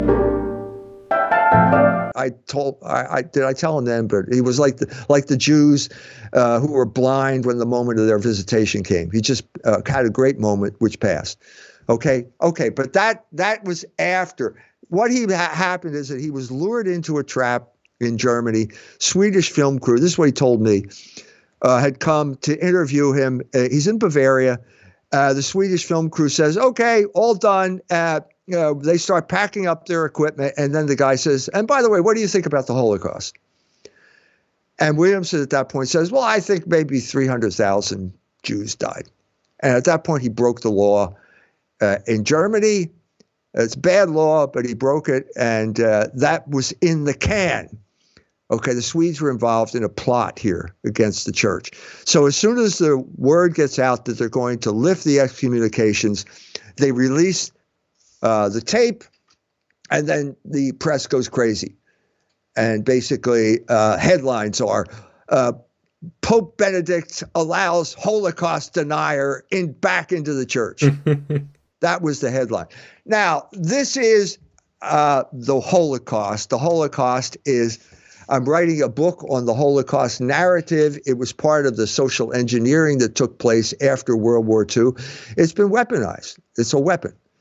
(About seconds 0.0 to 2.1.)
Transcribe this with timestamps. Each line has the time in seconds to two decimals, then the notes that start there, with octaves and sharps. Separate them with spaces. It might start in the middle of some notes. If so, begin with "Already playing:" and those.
Already playing: A#1 A2 G3 A#3 D4
0.08 G4 A#4
1.11 E5 G5
1.31 F5 A5
1.51 A2 F3 A3 C4 E5 G5
1.67 G5
1.72 D5 F5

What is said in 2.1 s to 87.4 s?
I told, I, I did I tell him then, but he was like the like the Jews uh, who were blind when the moment of their visitation came. He just uh, had a great moment which passed. Okay, okay, but that that was after. What he ha- happened is that he was lured into a trap in Germany. Swedish film crew. This is what he told me. Uh, had come to interview him. Uh, he's in Bavaria. Uh, the Swedish film crew says, "Okay, all done." Uh, you know, they start packing up their equipment, and then the guy says, "And by the way, what do you think about the Holocaust?" And Williamson at that point says, "Well, I think maybe three hundred thousand Jews died." And at that point, he broke the law uh, in Germany. It's bad law, but he broke it, and uh, that was in the can. Okay, the Swedes were involved in a plot here against the church. So as soon as the word gets out that they're going to lift the excommunications, they release uh, the tape, and then the press goes crazy. And basically, uh, headlines are uh, Pope Benedict allows Holocaust denier in back into the church. that was the headline. Now, this is uh, the Holocaust. The Holocaust is I'm writing a book on the Holocaust narrative. It was part of the social engineering that took place after World War II. It's been weaponized, it's a weapon.